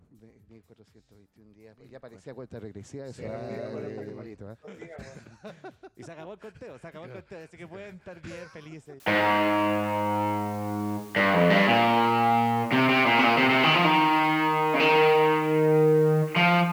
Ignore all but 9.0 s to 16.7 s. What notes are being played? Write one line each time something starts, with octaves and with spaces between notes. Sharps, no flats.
G#2
G2
F2
G2
A#2
C3
C3
A#2
C3
A#2
C3
C3
D#3
F3
D#3
C#3
D#3
F3